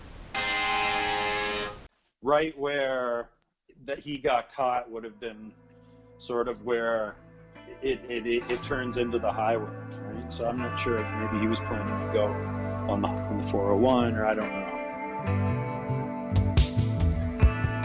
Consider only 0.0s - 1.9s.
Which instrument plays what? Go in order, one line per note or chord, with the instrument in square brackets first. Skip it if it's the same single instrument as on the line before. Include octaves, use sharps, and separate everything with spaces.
[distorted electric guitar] G#4 C5 [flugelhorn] G5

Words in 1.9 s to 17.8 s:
Right where that he got caught would have been sort of where it, it, it, it turns into the highway, right? So I'm not sure maybe he was planning to go on the, on the 401 or I don't know.